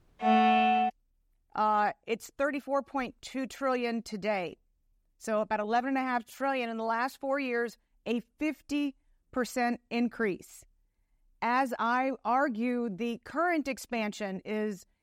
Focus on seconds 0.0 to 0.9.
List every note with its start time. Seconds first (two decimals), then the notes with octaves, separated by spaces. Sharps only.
0.21 A3 F#5